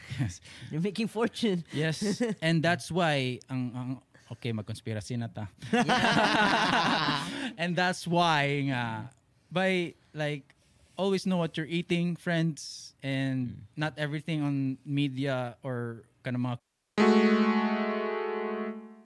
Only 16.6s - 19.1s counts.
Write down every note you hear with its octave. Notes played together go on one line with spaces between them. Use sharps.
G#3 A3 F#4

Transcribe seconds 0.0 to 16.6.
Yes. They're making fortune. Yes. And that's why ang, ang okay, magkonspirasi na ta. and that's why nga by like always know what you're eating, friends, and not everything on media or kind of mga